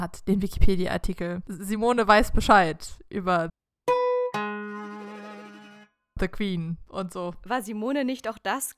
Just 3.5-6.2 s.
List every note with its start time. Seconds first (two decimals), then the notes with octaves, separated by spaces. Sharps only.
3.88 B4
4.34 G#3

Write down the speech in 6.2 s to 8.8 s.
The Queen und so. War Simone nicht auch das